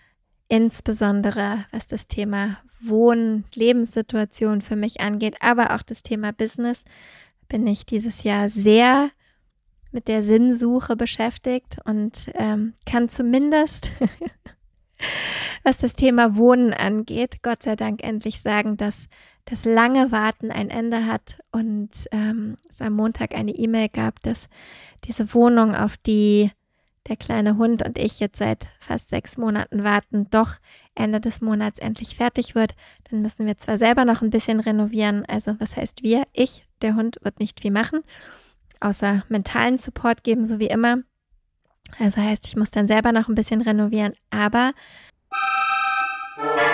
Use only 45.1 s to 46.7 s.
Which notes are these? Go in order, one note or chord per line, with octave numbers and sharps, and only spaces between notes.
G5 D#6 E6
D3 D#3 A4
D5 F5 G#5 A5 B5 C#6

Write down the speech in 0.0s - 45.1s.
insbesondere was das Thema Wohnen, Lebenssituation für mich angeht, aber auch das Thema Business, bin ich dieses Jahr sehr mit der Sinnsuche beschäftigt und ähm, kann zumindest, was das Thema Wohnen angeht, Gott sei Dank endlich sagen, dass das lange Warten ein Ende hat und ähm, es am Montag eine E-Mail gab, dass diese Wohnung, auf die der kleine Hund und ich jetzt seit fast sechs Monaten warten, doch Ende des Monats endlich fertig wird. Dann müssen wir zwar selber noch ein bisschen renovieren, also was heißt wir? Ich, der Hund wird nicht viel machen, außer mentalen Support geben, so wie immer. Also heißt, ich muss dann selber noch ein bisschen renovieren, aber